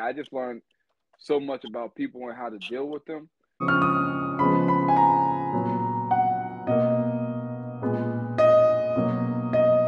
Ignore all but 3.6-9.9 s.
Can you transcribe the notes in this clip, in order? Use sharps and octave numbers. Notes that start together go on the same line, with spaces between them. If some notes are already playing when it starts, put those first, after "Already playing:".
Already playing: C#3 F3 G#3 B3 C#6 D#6
F6
D#6
C#3 F3 G#3 B3 B5
B5
G#5
A#5
A#2 F#3 B3
F#5
B2 A#3 D#5
A#2 G#3 B3
D#5
B2 F#3 A#3
D#5